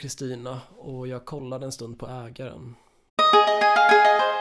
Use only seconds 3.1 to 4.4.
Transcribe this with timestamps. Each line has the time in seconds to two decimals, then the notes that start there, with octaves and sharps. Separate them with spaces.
3.19 D#5
3.33 G#4
3.47 D#5
3.61 G#4 G#5
3.76 G#4 F5
3.89 G#4 G#5
4.05 D#5
4.19 C5